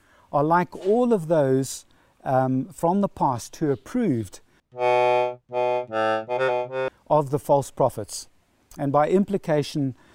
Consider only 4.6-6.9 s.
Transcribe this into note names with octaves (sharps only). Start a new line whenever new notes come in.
B2
B2
A2
B2
C3
B2
C3